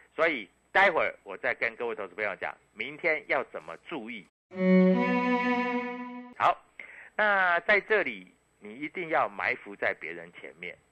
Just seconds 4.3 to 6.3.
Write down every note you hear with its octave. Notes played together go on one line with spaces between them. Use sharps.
F#3
B3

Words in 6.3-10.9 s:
好。那在这里，你一定要埋伏在别人前面，